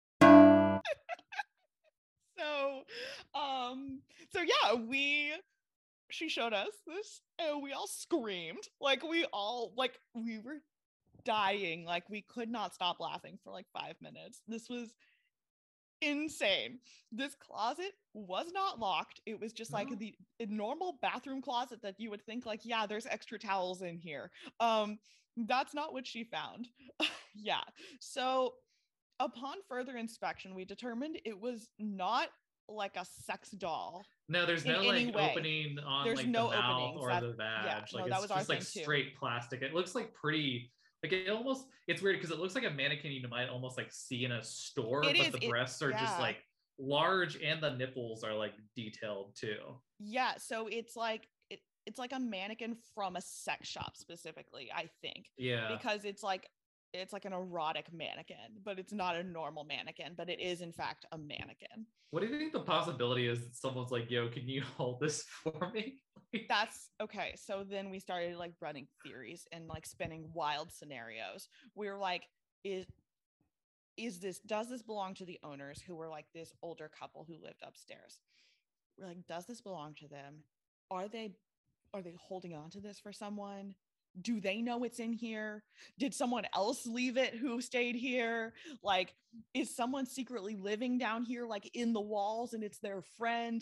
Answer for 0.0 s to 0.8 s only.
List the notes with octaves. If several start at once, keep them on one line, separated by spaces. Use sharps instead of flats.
G2 D4 E4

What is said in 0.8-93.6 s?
so um so yeah we she showed us this and we all screamed like we all like we were dying like we could not stop laughing for like five minutes this was insane this closet was not locked it was just like the normal bathroom closet that you would think like yeah there's extra towels in here um that's not what she found yeah so upon further inspection we determined it was not like a sex doll No, there's no like way. opening on There's like no the mouth openings. or That- the badge. yeah, like no, it's that was just like thing, too. straight plastic. It looks like pretty like it almost it's weird because it looks like a mannequin you might almost like see in a store, It but is, the it- breasts are yeah. just like large and the nipples are like detailed too. Yeah, so it's like it, it's like a mannequin from a sex shop specifically, I think, Yeah. because it's like it's like an erotic mannequin, but it's not a normal mannequin, but it is in fact a mannequin. What do you think the possibility is that someone's like, yo, can you hold this for me? That's okay. So then we started like running theories and like spinning wild scenarios. We were like, is is this does this belong to the owners who were like this older couple who lived upstairs? We're like, does this belong to them? Are they are they holding on to this for someone? Do they know it's in here? Did someone else leave it who stayed here? Like, is someone secretly living down here, like in the walls, and it's their friend?